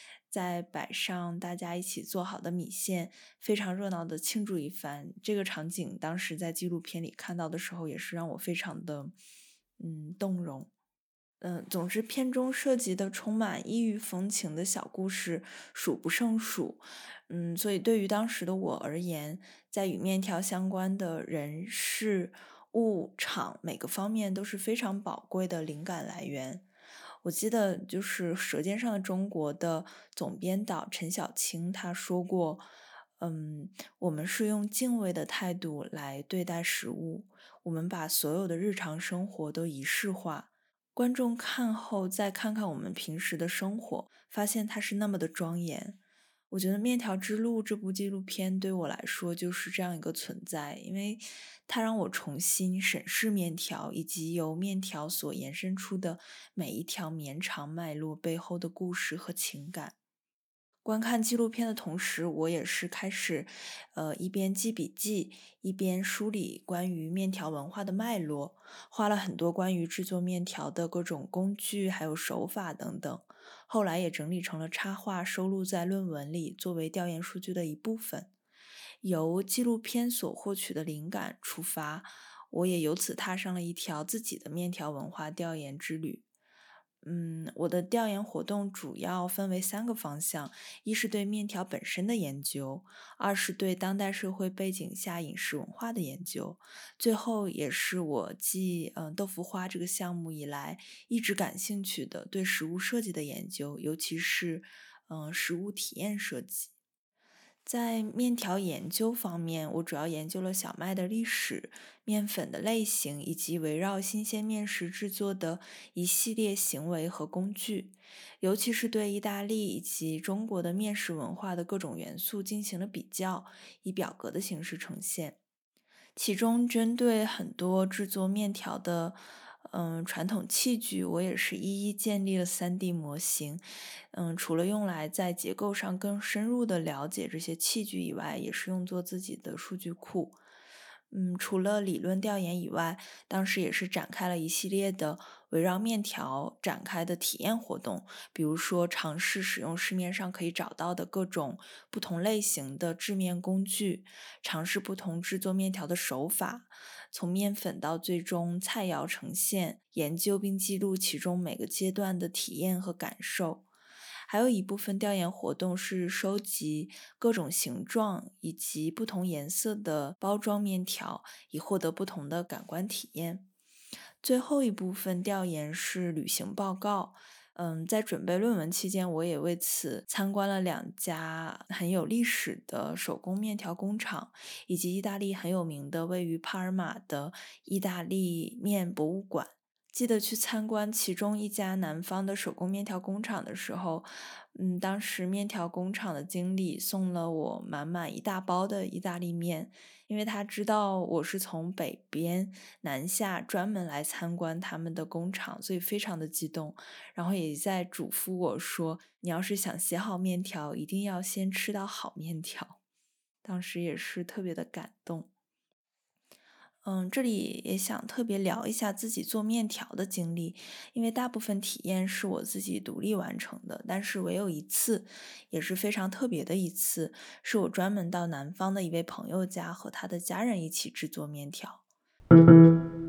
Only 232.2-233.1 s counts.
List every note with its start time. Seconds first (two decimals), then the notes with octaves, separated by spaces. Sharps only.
232.31 E3
232.48 E3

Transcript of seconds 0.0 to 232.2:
再摆上大家一起做好的米线，非常热闹的庆祝一番。这个场景当时在纪录片里看到的时候，也是让我非常的嗯动容。嗯，总之，片中涉及的充满异域风情的小故事数不胜数。嗯，所以对于当时的我而言，在与面条相关的人事物场每个方面都是非常宝贵的灵感来源。我记得就是《舌尖上的中国》的总编导陈小青他说过：“嗯，我们是用敬畏的态度来对待食物，我们把所有的日常生活都仪式化。”观众看后再看看我们平时的生活，发现它是那么的庄严。我觉得《面条之路》这部纪录片对我来说就是这样一个存在，因为它让我重新审视面条，以及由面条所延伸出的每一条绵长脉络背后的故事和情感。观看纪录片的同时，我也是开始，呃，一边记笔记，一边梳理关于面条文化的脉络，画了很多关于制作面条的各种工具，还有手法等等。后来也整理成了插画，收录在论文里，作为调研数据的一部分。由纪录片所获取的灵感出发，我也由此踏上了一条自己的面条文化调研之旅。嗯，我的调研活动主要分为三个方向：一是对面条本身的研究，二是对当代社会背景下饮食文化的研究，最后也是我继嗯豆腐花这个项目以来一直感兴趣的对食物设计的研究，尤其是嗯食物体验设计。在面条研究方面，我主要研究了小麦的历史、面粉的类型，以及围绕新鲜面食制作的一系列行为和工具，尤其是对意大利以及中国的面食文化的各种元素进行了比较，以表格的形式呈现。其中，针对很多制作面条的。嗯，传统器具我也是一一建立了 3D 模型。嗯，除了用来在结构上更深入的了解这些器具以外，也是用作自己的数据库。嗯，除了理论调研以外，当时也是展开了一系列的围绕面条展开的体验活动，比如说尝试使用市面上可以找到的各种不同类型的制面工具，尝试不同制作面条的手法，从面粉到最终菜肴呈现，研究并记录其中每个阶段的体验和感受。还有一部分调研活动是收集各种形状以及不同颜色的包装面条，以获得不同的感官体验。最后一部分调研是旅行报告。嗯，在准备论文期间，我也为此参观了两家很有历史的手工面条工厂，以及意大利很有名的位于帕尔马的意大利面博物馆。记得去参观其中一家南方的手工面条工厂的时候，嗯，当时面条工厂的经理送了我满满一大包的意大利面，因为他知道我是从北边南下专门来参观他们的工厂，所以非常的激动，然后也在嘱咐我说：“你要是想写好面条，一定要先吃到好面条。”当时也是特别的感动。嗯，这里也想特别聊一下自己做面条的经历，因为大部分体验是我自己独立完成的，但是唯有一次，也是非常特别的一次，是我专门到南方的一位朋友家和他的家人一起制作面条。